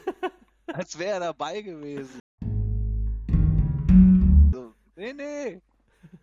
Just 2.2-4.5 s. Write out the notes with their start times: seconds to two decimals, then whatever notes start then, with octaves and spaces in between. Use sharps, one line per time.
2.42 G#1
3.29 G1 D#3
3.58 C#3
3.89 F#3
4.21 D2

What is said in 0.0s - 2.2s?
Als wäre er dabei gewesen.